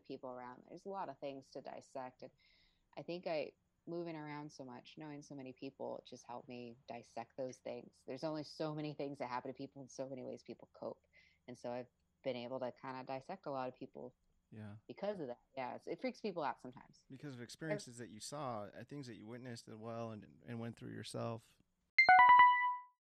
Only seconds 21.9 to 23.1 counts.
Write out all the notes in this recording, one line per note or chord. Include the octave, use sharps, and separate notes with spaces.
C7
F#5
B5
B5
B5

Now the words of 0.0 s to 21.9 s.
people around. There's a lot of things to dissect. And I think I, moving around so much, knowing so many people, it just helped me dissect those things. There's only so many things that happen to people and so many ways people cope. And so I've been able to kind of dissect a lot of people Yeah. because of that. Yeah, it freaks people out sometimes. Because of experiences that you saw, uh, things that you witnessed as well and, and went through yourself.